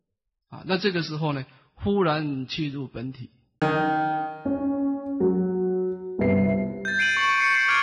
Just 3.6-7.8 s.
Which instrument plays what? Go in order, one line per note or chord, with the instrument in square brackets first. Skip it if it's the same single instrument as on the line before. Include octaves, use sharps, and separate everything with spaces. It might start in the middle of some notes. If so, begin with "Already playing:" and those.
[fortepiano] D#3
[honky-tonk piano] C#4
F#3
G1 C2 B3 E5 C7
[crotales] G6 A6
C7 D7 D#7 F#7
C#6 C#7 F#7
C#6 C7 C#7
C7
D6 F6 G6 G#6 D7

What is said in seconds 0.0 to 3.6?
啊。那这个时候呢，忽然去入本体